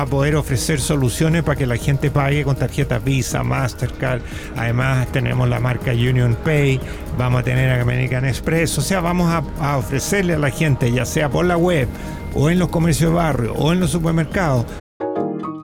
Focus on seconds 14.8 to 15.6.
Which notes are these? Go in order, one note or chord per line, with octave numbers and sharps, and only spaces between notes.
D#4 F#4 A#4 C#5 G#5
D#3 E3 G3 A#3 F4 G#4
D#3 C#6 D#6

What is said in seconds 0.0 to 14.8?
poder ofrecer soluciones para que la gente pague con tarjetas Visa, Mastercard. Además tenemos la marca Union Pay, vamos a tener American Express. O sea, vamos a, a ofrecerle a la gente, ya sea por la web o en los comercios de barrio o en los supermercados